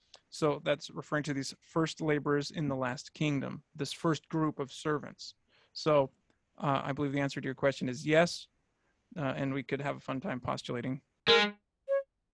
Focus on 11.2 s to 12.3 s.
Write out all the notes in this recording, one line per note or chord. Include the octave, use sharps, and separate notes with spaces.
G#3 A#4
C#5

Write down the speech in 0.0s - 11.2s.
So that's referring to these first laborers in the last kingdom, this first group of servants. So uh, I believe the answer to your question is yes. Uh, and we could have a fun time postulating